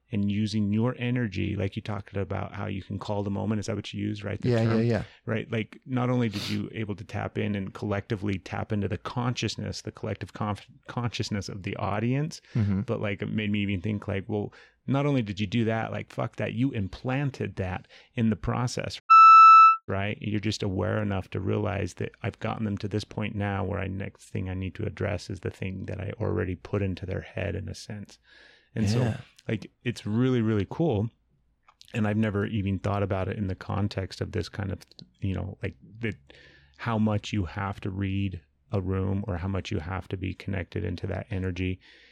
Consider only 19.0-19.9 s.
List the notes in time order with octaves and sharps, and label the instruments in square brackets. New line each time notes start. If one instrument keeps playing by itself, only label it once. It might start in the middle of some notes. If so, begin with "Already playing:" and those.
[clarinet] E6